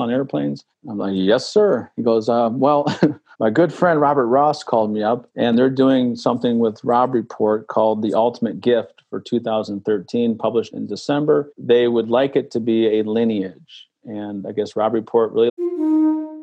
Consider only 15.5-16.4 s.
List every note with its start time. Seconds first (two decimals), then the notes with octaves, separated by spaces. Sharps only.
15.58 F4
15.76 D#4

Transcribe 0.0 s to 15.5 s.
on airplanes? I'm like, yes, sir. He goes, uh, well, my good friend Robert Ross called me up, and they're doing something with Robb Report called The Ultimate Gift for 2013, published in December. They would like it to be a lineage. And I guess Robb Report really